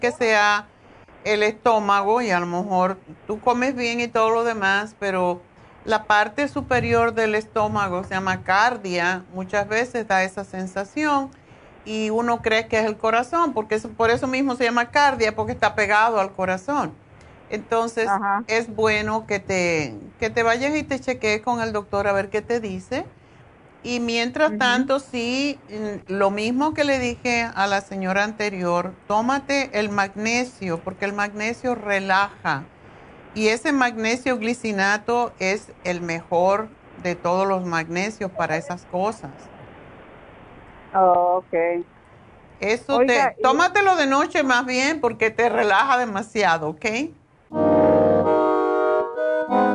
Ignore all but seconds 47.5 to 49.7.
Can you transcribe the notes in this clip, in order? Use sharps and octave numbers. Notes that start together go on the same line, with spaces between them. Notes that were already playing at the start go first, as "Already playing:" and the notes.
G2 D#3 F3 A#3 D#4
D#4 F#4 G#4 A#4
D#4 B4
G#3 B3 C4 D#4 B4 F#5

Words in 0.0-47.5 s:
que sea el estómago y a lo mejor tú comes bien y todo lo demás pero la parte superior del estómago se llama cardia muchas veces da esa sensación y uno cree que es el corazón, porque por eso mismo se llama cardia, porque está pegado al corazón. Entonces, es bueno que te, que te vayas y te chequees con el doctor a ver qué te dice. Y mientras tanto, sí, lo mismo que le dije a la señora anterior, tómate el magnesio, porque el magnesio relaja. Y ese magnesio glicinato es el mejor de todos los magnesios para esas cosas. Oh, ok. Eso te, tómatelo de noche más bien porque te relaja demasiado, ¿ok?